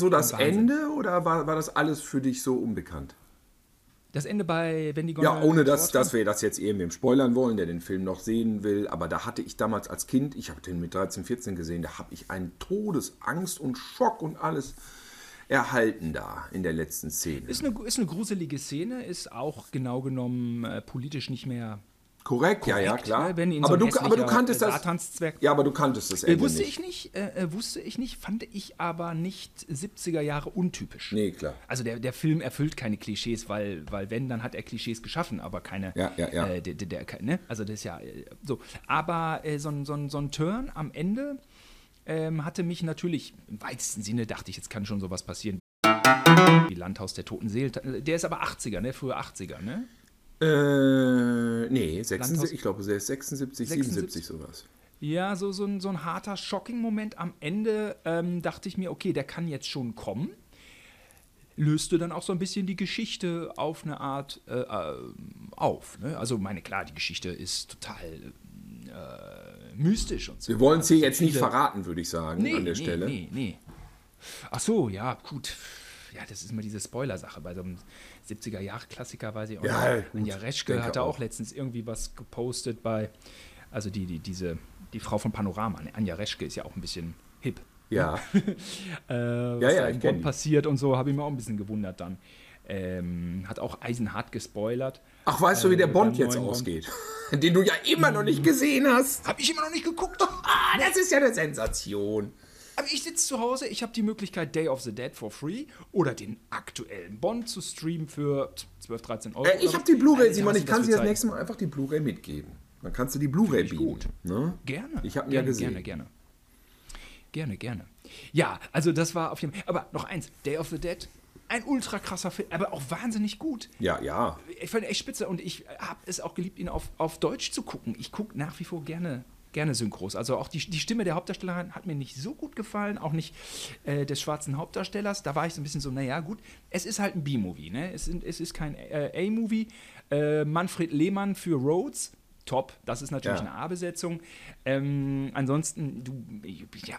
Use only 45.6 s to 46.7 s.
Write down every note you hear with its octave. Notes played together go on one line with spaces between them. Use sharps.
A2
C3
E2 E3
F#3
E3